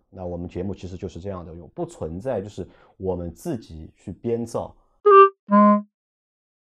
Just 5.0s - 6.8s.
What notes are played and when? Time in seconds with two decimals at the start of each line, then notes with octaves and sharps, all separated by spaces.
5.06 G#4
5.11 G4
5.51 G#3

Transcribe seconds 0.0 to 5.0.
那我们节目其实就是这样的，用不存在就是我们自己去编造